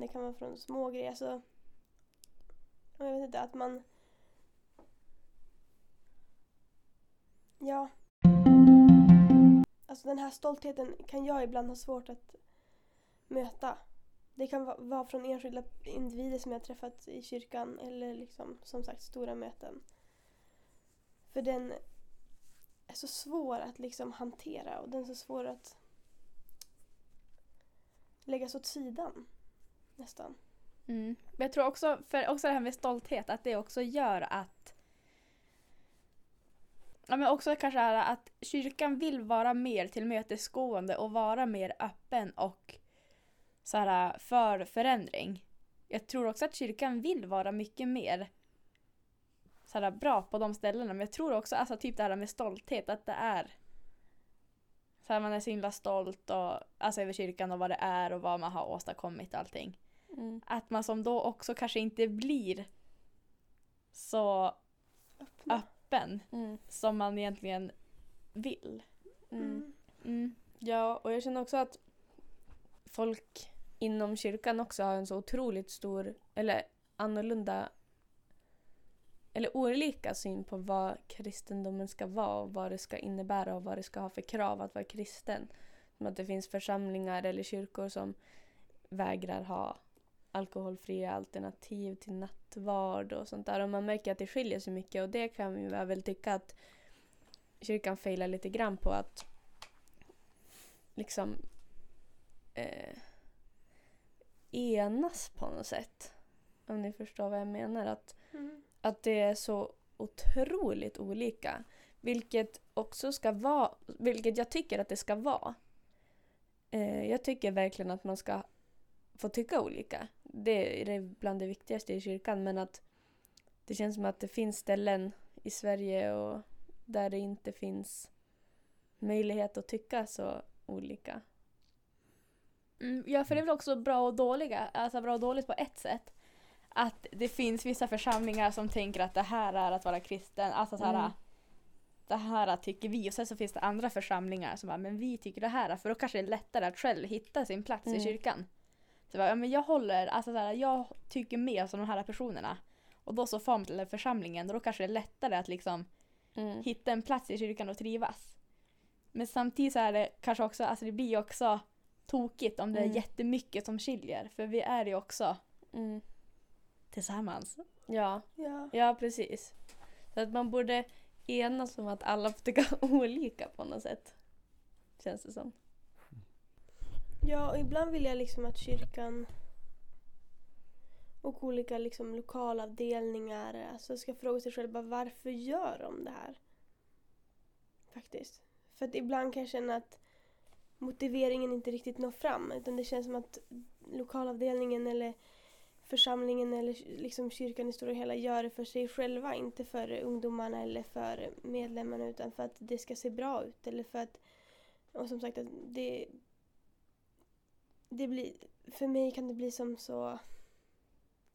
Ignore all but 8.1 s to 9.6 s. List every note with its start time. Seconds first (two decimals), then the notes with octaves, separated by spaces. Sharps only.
8.24 F3
8.46 C4
8.67 C4
8.88 F3
9.09 F3
9.30 C4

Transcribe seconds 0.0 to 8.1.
det kan vara från små grejer. Alltså, jag vet inte, att man... Ja,